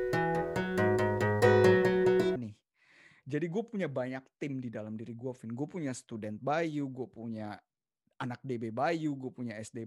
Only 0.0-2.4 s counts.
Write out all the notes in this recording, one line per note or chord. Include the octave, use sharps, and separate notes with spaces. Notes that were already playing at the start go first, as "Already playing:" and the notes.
Already playing: F#4 B4
E3
E2
F#3
G#2
G#2
G#2
G#2 F#4 B4
F#3
F#3
F#3
E4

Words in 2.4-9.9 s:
nih. Jadi gue punya banyak tim di dalam diri gue, Vin. Gue punya student Bayu, gue punya anak DB Bayu, gue punya SD